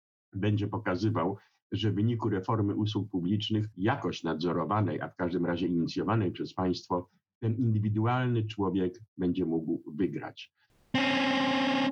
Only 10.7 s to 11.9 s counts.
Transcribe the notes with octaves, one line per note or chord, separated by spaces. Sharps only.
C4 C#4